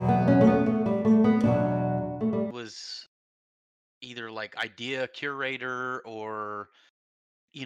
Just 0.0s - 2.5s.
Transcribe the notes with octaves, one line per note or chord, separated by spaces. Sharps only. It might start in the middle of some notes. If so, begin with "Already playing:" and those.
Already playing: E2 B2 F#3
B3
C#4
A3
B3
A3
G3
A3
B3
E2 B2 F#3 D4
A3
G3